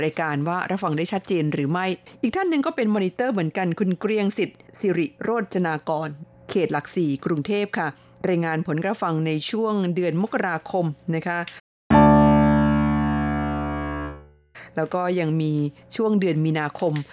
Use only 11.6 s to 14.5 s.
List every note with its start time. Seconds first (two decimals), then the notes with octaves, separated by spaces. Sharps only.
11.90 D2 D5 A5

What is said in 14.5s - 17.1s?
แล้วก็ยังมีช่วงเดือนมีนาคม